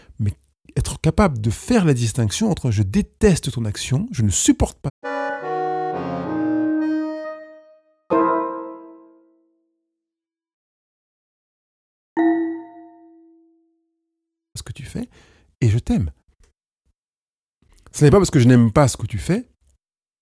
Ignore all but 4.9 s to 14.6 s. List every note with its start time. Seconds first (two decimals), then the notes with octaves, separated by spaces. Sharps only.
5.04 C#4 B4 D5
5.42 D#3 F#4
5.92 F2 C#3 F3
6.24 A#2 D#4
6.81 D#5
8.10 E4 A#4 C5 A5 D#6
12.17 E4 F5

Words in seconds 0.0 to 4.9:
mais être capable de faire la distinction entre je déteste ton action, je ne supporte pas